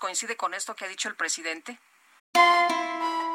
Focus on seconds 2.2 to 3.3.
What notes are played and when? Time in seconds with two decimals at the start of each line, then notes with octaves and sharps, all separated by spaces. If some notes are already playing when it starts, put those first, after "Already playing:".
2.35 F4 C6
2.69 E4
3.02 B5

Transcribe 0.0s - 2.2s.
¿Coincide con esto que ha dicho el presidente?